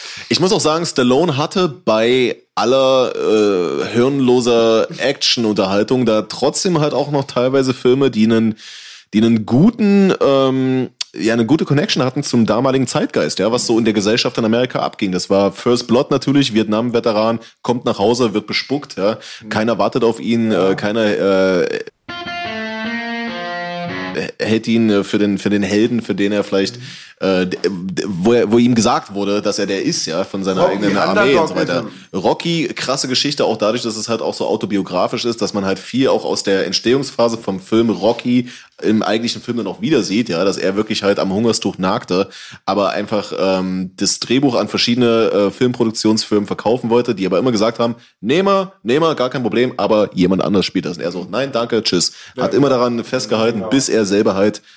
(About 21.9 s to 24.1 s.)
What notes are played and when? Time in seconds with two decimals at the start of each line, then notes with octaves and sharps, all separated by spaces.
22.09 F4
22.27 F4
22.46 A3
22.85 A#3
23.27 F3
23.88 F#2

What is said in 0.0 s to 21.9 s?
Ich muss auch sagen, Stallone hatte bei aller äh, hirnloser Action-Unterhaltung da trotzdem halt auch noch teilweise Filme, die einen, die einen guten, ähm, ja, eine gute Connection hatten zum damaligen Zeitgeist, ja, was so in der Gesellschaft in Amerika abging. Das war First Blood natürlich, Vietnam-Veteran, kommt nach Hause, wird bespuckt, ja. Keiner wartet auf ihn, äh, keiner äh,